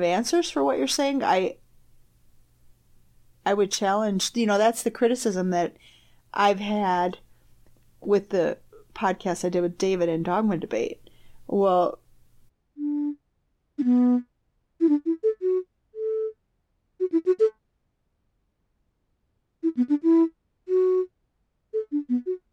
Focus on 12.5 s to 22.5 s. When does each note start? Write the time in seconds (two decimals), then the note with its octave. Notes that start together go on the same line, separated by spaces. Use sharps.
12.77 D4
13.78 D4
13.84 B3
14.81 E4
14.89 D4
15.06 E4
15.23 A4
15.42 F#4
15.95 A4
17.00 F#4
17.12 E4
17.26 F#4
17.40 A4
19.63 E4
19.77 B3
19.90 D4
20.03 E4
20.69 F#4
21.73 A4
21.92 D4
22.09 B3
22.26 F#4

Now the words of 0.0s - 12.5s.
answers for what you're saying. I I would challenge, you know, that's the criticism that I've had with the podcast I did with David and Dogma Debate. Well,